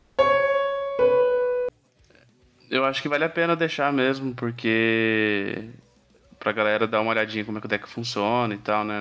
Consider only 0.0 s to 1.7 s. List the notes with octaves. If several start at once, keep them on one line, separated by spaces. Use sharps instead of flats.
C#5
B4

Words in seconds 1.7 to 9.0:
Eu acho que vale a pena deixar mesmo, porque pra galera dar uma olhadinha como é que o deck funciona e tal, né?